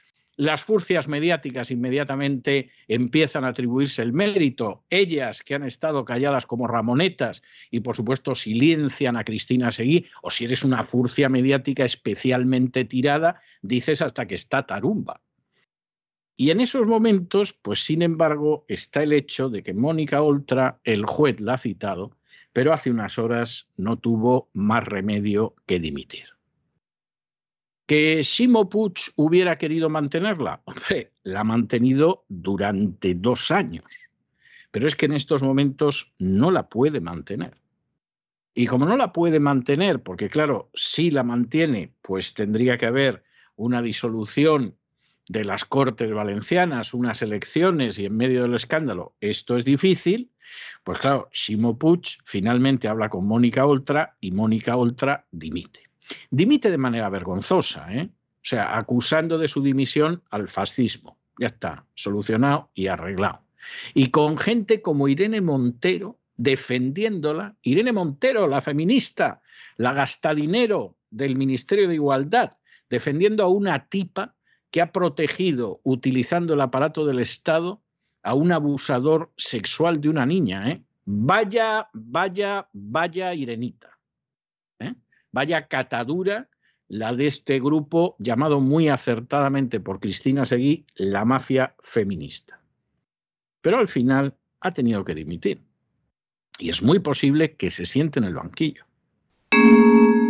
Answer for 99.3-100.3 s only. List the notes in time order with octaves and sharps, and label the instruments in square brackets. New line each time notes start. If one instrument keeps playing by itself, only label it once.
[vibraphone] A3 A#3 C#4 G#4